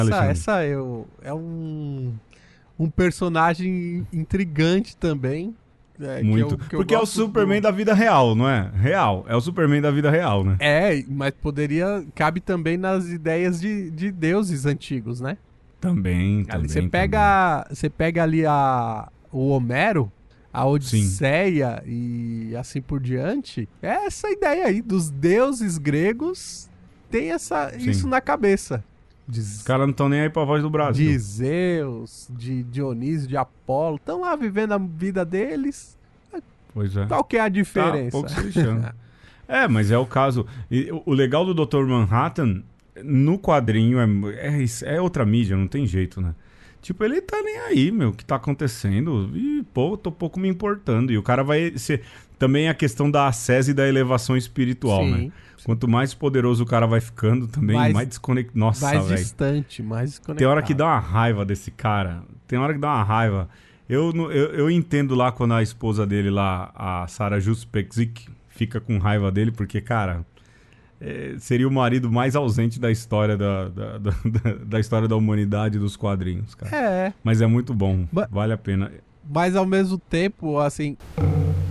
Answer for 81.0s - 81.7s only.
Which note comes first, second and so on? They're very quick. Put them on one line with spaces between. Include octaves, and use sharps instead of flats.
D#3 F#2 D3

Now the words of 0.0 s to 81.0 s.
Alexandre? Essa eu, é um, um personagem intrigante também. É, Muito. Eu, que Porque é o Superman do... da vida real, não é? Real. É o Superman da vida real, né? É, mas poderia. Cabe também nas ideias de, de deuses antigos, né? Também, também. Você pega, você pega ali a, o Homero, a Odisseia Sim. e assim por diante. É essa ideia aí dos deuses gregos tem essa, isso na cabeça. Os caras não estão nem aí pra voz do Brasil. De Zeus, de Dionísio, de Apolo. Estão lá vivendo a vida deles. Pois é. Qual que é a diferença? Tá, é, mas é o caso. E, o legal do Dr. Manhattan no quadrinho é, é, é, outra mídia, não tem jeito, né? Tipo, ele tá nem aí, meu, o que tá acontecendo. E, pô, tô pouco me importando. E o cara vai ser. Também a questão da acese e da elevação espiritual, Sim. né? Quanto mais poderoso o cara vai ficando, também mais, mais desconectado. Nossa, Mais véio. distante, mais desconectado. Tem hora que dá uma raiva desse cara. Tem hora que dá uma raiva. Eu, eu, eu entendo lá quando a esposa dele lá, a Sarah Juspexik, fica com raiva dele, porque, cara, é, seria o marido mais ausente da história da, da, da, da, história da humanidade dos quadrinhos, cara. É. Mas é muito bom, vale a pena. Mas ao mesmo tempo, assim,